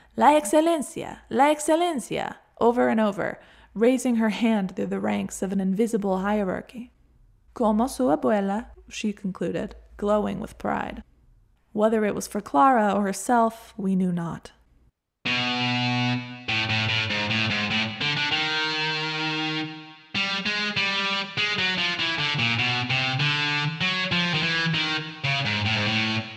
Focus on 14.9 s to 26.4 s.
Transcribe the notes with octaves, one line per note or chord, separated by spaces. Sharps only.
B2
A2
A2
A2
G#2
A2
G#2
A2
D3
D3
D#3
G3
G#3
G3
G#3
F#3
F3
E3
D3
A#2
B2
C3
D3
F#3
F3
D#3
E3
D#3
C#3
G#2
A2
G#2
A2